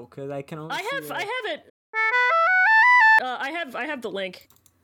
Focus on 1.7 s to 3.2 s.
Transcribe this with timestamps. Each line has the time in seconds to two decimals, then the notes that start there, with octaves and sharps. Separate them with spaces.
1.95 A4
2.12 B4
2.31 E5
2.47 F#5
2.66 A5
2.83 B5
3.01 A5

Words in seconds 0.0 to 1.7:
Because I can only I have like- I have it.